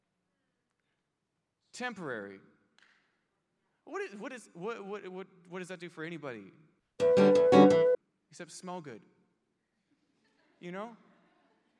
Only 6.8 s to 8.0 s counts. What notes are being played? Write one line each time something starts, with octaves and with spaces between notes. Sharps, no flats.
E2 B4
D3 G3 C#4 F#4
E2
D3 G3 C#4 F#4
E3